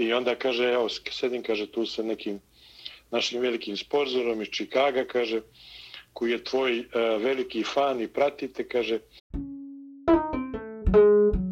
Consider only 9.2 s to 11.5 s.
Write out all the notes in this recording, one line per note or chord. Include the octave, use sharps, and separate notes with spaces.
C#4
E4
D#4
C4
A3
F#3
G#3
F#3